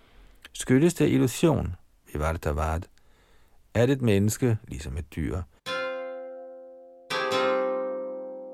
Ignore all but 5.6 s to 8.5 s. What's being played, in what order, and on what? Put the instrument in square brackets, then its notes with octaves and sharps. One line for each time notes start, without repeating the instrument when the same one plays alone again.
[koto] C4 F4 F5
A3 C4 E4 G4 G#4
G3 C4 D#4 F4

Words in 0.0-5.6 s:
skyldes det illusion, Vivartavad, at et menneske, ligesom et dyr,